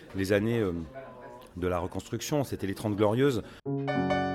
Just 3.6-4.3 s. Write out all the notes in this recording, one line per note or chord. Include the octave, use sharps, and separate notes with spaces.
C#3
D5 F#5
F#2
D5 F#5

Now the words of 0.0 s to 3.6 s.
les années euh, de la reconstruction, c'était les 30 glorieuses.